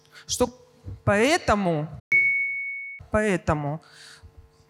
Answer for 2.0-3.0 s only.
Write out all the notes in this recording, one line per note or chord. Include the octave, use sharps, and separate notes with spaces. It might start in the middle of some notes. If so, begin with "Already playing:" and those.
C#7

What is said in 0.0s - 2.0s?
Что поэтому,